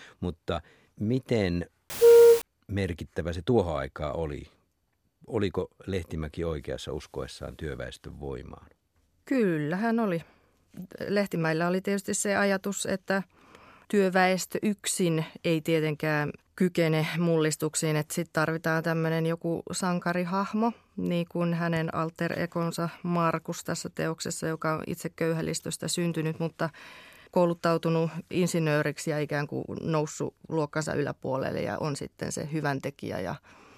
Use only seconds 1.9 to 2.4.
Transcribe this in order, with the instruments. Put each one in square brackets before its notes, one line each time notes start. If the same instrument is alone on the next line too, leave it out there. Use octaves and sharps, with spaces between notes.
[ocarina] A#4